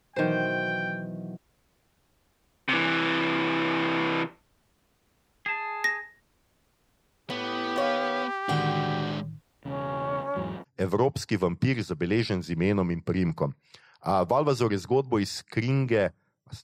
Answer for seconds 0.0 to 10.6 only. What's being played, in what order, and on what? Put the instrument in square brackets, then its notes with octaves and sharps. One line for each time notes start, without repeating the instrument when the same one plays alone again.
[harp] B2 E3 F#3 [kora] D#3 C5 [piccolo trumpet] G5
[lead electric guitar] C3 E3
[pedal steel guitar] G#4 A5
[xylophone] A#6
[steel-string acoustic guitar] A2 [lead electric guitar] B3 [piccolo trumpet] G4
[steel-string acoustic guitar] D#3 C#5 F5
[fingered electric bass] A1 D3 D#3 [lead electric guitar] G#3 D4 [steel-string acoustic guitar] F#4 G5
[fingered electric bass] E1 C#3 [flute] C#4
[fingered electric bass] E2 G#2 F#3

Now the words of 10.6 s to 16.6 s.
evropski vampir zabeležen z imenom in primkom. Uh, Valvazor je zgodbo iz Kringe, se